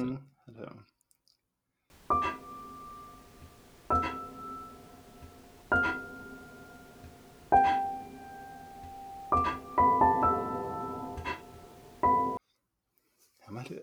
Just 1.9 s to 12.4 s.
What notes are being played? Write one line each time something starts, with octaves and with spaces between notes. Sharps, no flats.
D6
E6
F6
G5
D6
B5
A5
E6
B5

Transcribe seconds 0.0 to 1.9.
Mm, eller hur?